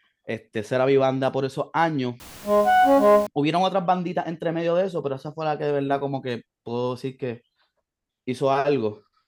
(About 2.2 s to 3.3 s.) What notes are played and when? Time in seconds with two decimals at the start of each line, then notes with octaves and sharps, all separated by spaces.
2.45 G#3
2.66 F#5
2.85 C#4
2.98 G#3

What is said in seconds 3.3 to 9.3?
Hubieron otras banditas entre medio de eso, pero esa fue la que de verdad como que puedo decir que hizo algo.